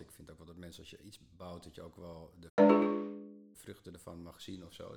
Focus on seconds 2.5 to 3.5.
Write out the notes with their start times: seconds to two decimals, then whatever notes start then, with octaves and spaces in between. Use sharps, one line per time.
2.58 G#3 D4 B4 D5
2.69 F4 G#4
2.82 F4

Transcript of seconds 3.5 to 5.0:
vruchten ervan mag zien of zo.